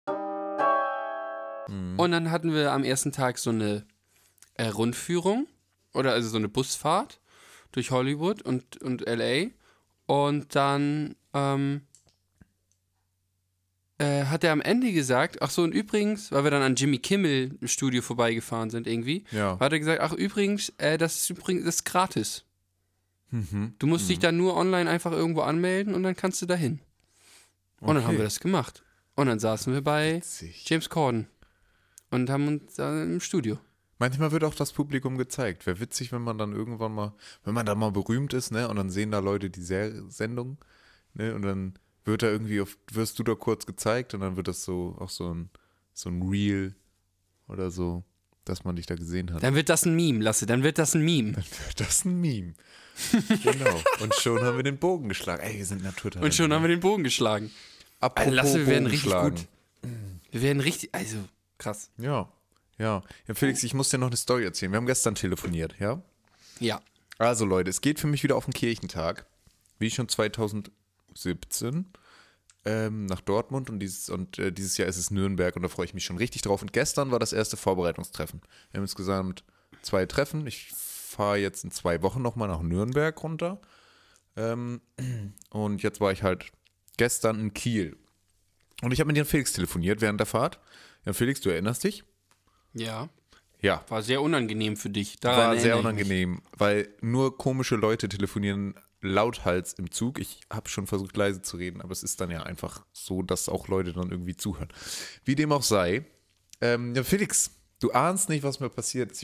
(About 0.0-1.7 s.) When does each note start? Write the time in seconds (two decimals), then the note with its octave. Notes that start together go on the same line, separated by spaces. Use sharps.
0.07 G3 D#4
0.58 C#5 E5 G5 G#5